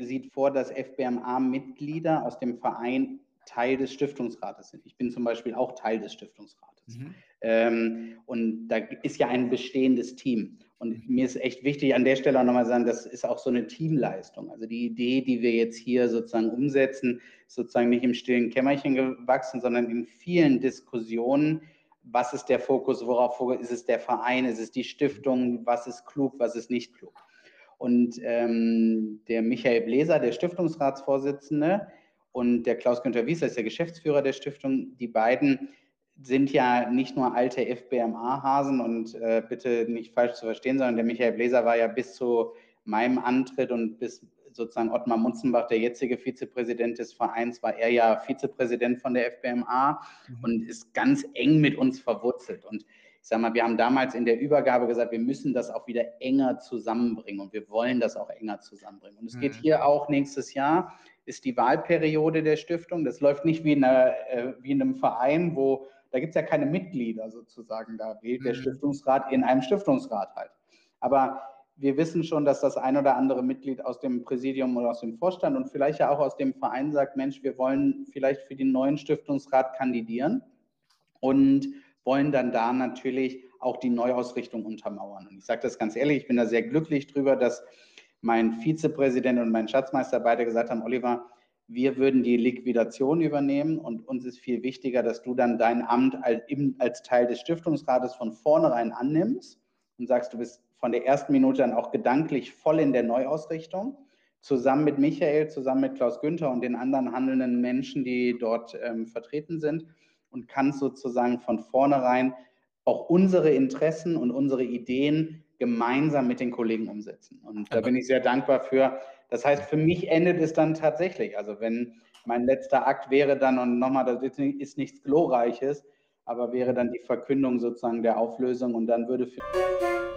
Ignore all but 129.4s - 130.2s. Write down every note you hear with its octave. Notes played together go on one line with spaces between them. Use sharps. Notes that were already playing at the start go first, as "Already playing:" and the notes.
Already playing: C5 D5
F#4 C#5
F4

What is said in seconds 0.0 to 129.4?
sieht vor, dass FBMA-Mitglieder aus dem Verein Teil des Stiftungsrates sind. Ich bin zum Beispiel auch Teil des Stiftungsrates. Mhm. Ähm, und da ist ja ein bestehendes Team. Und mir ist echt wichtig, an der Stelle auch nochmal sagen, das ist auch so eine Teamleistung. Also die Idee, die wir jetzt hier sozusagen umsetzen, ist sozusagen nicht im stillen Kämmerchen gewachsen, sondern in vielen Diskussionen, was ist der Fokus, worauf ist es der Verein, ist es die Stiftung, was ist klug, was ist nicht klug. Und ähm, der Michael Bläser, der Stiftungsratsvorsitzende, und der Klaus-Günther Wieser ist der Geschäftsführer der Stiftung, die beiden sind ja nicht nur alte FBMA-Hasen und äh, bitte nicht falsch zu verstehen, sondern der Michael Bläser war ja bis zu meinem Antritt und bis sozusagen Ottmar Munzenbach, der jetzige Vizepräsident des Vereins, war er ja Vizepräsident von der FBMA mhm. und ist ganz eng mit uns verwurzelt. Und ich sage mal, wir haben damals in der Übergabe gesagt, wir müssen das auch wieder enger zusammenbringen und wir wollen das auch enger zusammenbringen. Und es mhm. geht hier auch nächstes Jahr, ist die Wahlperiode der Stiftung. Das läuft nicht wie, eine, äh, wie in einem Verein, wo da gibt es ja keine Mitglieder sozusagen, da wählt mhm. der Stiftungsrat in einem Stiftungsrat halt. Aber wir wissen schon, dass das ein oder andere Mitglied aus dem Präsidium oder aus dem Vorstand und vielleicht ja auch aus dem Verein sagt, Mensch, wir wollen vielleicht für den neuen Stiftungsrat kandidieren und wollen dann da natürlich auch die Neuausrichtung untermauern. Und ich sage das ganz ehrlich, ich bin da sehr glücklich drüber, dass mein Vizepräsident und mein Schatzmeister beide gesagt haben, Oliver, wir würden die Liquidation übernehmen und uns ist viel wichtiger, dass du dann dein Amt als, als Teil des Stiftungsrates von vornherein annimmst und sagst, du bist von der ersten Minute dann auch gedanklich voll in der Neuausrichtung, zusammen mit Michael, zusammen mit Klaus Günther und den anderen handelnden Menschen, die dort ähm, vertreten sind und kann sozusagen von vornherein auch unsere Interessen und unsere Ideen gemeinsam mit den Kollegen umsetzen. Und da bin ich sehr dankbar für. Das heißt, für mich endet es dann tatsächlich. Also wenn mein letzter Akt wäre dann, und nochmal, das ist nichts Glorreiches, aber wäre dann die Verkündung sozusagen der Auflösung und dann würde für